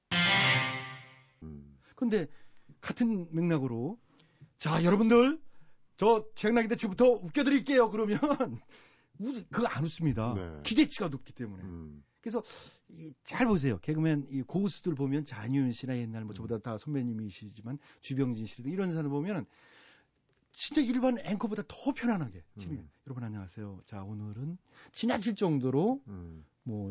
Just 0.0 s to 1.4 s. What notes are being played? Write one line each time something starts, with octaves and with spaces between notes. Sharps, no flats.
F3
G3
B2
C3